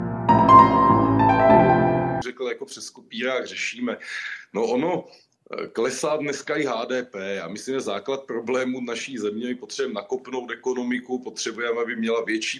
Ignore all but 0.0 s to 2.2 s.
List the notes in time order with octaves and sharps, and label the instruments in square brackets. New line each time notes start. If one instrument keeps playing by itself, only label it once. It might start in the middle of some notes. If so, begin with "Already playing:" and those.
Already playing: [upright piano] C2 A#2 F3
A1 A2 F3 A#5
A#5
C6
A#5
A1 A2 E3
A5
G5
E5
D2 C3 F3 A5
G5
G5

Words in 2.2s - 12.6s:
řekl, jako přes kopírák řešíme. No ono, eh, Klesá dneska i HDP. Já myslím, že základ problému naší země je potřebujeme nakopnout ekonomiku, potřebujeme, aby měla větší